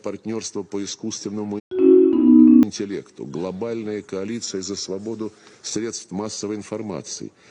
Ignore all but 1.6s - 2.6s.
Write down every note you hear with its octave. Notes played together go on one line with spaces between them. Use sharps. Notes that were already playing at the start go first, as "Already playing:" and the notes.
F#4
C#4 E4
B3 D#4
B3
C#4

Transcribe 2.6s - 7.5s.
интеллекту, глобальная коалиция за свободу средств массовой информации,